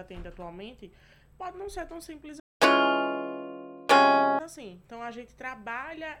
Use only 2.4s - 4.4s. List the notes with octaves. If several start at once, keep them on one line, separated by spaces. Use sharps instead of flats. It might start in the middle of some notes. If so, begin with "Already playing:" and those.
E3 G#3 C#4 F4
C3 F3 G#3 C#4